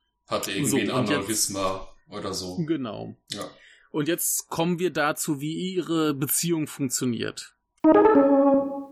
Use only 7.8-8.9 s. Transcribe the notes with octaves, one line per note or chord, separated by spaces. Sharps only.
D#4
G#4
A4
C#4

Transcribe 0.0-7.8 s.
Hatte irgendwie so, ein Aneurysma oder so. Genau. Ja. Und jetzt kommen wir dazu, wie ihre Beziehung funktioniert.